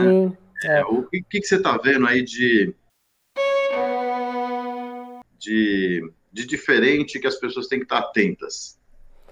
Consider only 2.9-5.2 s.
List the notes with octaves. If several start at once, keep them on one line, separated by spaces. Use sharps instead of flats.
C#5
B3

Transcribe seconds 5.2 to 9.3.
de, de diferente que as pessoas têm que estar atentas?